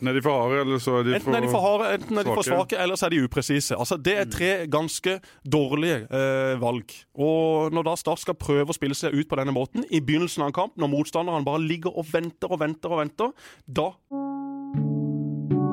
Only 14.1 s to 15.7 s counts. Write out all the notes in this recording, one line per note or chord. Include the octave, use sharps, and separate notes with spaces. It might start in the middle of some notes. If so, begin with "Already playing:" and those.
Already playing: C#4
D3 A3
C#3 G3 D4 F#4